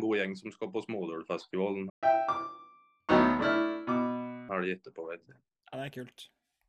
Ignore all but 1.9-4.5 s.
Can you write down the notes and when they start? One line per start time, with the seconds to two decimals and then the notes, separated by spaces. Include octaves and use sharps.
2.03 E5 G5
2.28 D6
3.09 D2 F#3 B3 D#4 C#6
3.39 A3 D4 E4 F6
3.87 B2 D6